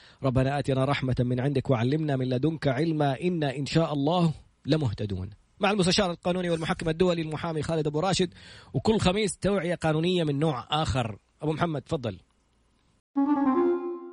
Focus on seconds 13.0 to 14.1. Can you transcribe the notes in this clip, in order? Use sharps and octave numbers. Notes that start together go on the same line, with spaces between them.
C#4
D4
C#4
C4
F4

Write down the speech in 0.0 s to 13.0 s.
ربنا آتنا رحمة من عندك وعلمنا من لدنك علما. إنا إن شاء الله لمهتدون. مع المستشار القانوني والمحكم الدولي المحامي خالد أبو راشد. وكل خميس توعية قانونية من نوع آخر. أبو محمد تفضل.